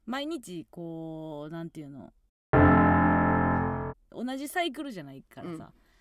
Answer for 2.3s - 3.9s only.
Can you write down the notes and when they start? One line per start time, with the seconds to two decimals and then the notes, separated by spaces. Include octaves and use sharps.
2.53 F1 F2 D3